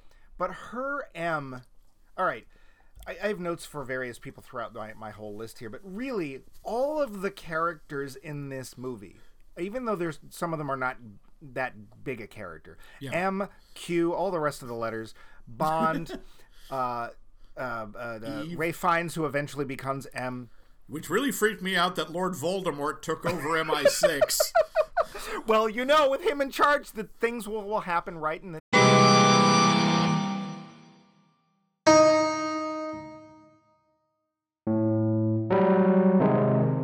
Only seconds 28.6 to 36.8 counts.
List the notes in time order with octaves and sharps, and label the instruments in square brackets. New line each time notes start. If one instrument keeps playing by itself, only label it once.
[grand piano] C3 G#3 B4 [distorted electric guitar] E3 A#3 [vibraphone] G3 [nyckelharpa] D6
[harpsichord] D#4
[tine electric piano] A2
F#3 G3
C3 D#3 G#3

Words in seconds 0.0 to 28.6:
But her M, all right, I, I have notes for various people throughout my, my whole list here, but really, all of the characters in this movie, even though there's some of them are not that big a character, Yeah. M, Q, all the rest of the letters, Bond, uh, uh, uh, uh, Ray Fiennes, who eventually becomes M. Which really freaked me out that Lord Voldemort took over MI6. Well, you know, with him in charge, that things will, will happen right and the